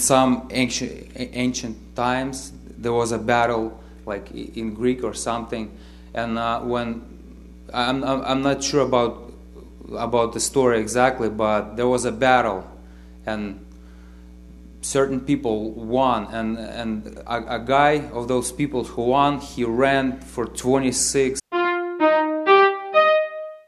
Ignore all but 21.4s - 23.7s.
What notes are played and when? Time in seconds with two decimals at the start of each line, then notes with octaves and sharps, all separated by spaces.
21.53 F4
22.00 D#4
22.46 G4
22.93 D#5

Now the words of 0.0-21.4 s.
some ancient, ancient times there was a battle, like in Greek or something, and uh, when I'm, I'm not sure about about the story exactly, but there was a battle, and certain people won, and and a, a guy of those people who won, he ran for 26